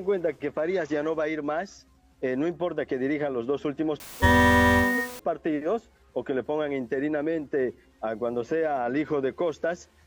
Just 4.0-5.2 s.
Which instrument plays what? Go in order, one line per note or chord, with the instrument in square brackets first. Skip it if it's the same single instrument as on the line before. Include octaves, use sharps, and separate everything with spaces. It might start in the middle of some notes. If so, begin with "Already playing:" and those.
[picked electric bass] E1 E2 G#2 [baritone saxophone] G3 [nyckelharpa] B3 [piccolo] A#6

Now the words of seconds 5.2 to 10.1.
partidos o que le pongan interinamente a cuando sea al hijo de Costas,